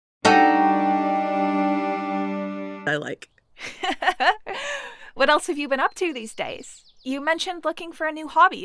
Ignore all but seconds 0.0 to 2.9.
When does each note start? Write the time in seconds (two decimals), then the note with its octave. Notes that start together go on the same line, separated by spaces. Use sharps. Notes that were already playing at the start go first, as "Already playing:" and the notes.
0.25 G3 D4 D#4 F#4 A4 G5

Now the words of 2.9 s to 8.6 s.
I like. what else have you been up to these days? You mentioned looking for a new hobby